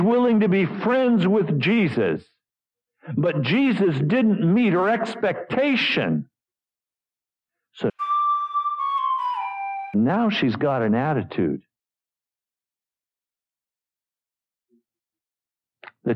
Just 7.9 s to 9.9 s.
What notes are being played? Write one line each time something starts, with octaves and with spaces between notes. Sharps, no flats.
D6
C#6
C6
B5
G5